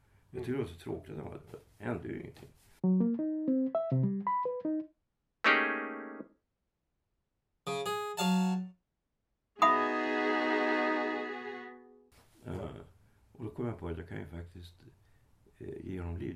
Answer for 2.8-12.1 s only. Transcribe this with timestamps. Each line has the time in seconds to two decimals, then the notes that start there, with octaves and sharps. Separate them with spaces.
2.84 F#3
3.00 A#3
3.19 D#4
3.48 C4
3.75 E5
3.92 C3
4.03 G3
4.27 B5
4.45 B4
4.65 D#4
5.44 A3 A#3 C#4 D#4 G4 G#4
7.67 C#3
7.86 G#4
8.17 F#3 F5 A5
9.62 B3 D#4 F#4 G#4 E5 B5 D#6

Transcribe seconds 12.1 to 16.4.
Nej. Eh, och då kom jag på att jag kan ju faktiskt uh, ge honom liv.